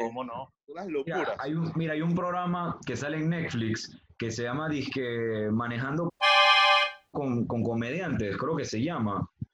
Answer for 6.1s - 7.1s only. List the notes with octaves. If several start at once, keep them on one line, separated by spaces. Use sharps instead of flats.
D5 G5 G#5 C6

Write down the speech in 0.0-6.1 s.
¿Cómo no? unas Mira, locuras. hay un, mira, hay un programa que sale en Netflix que se llama Disque Manejando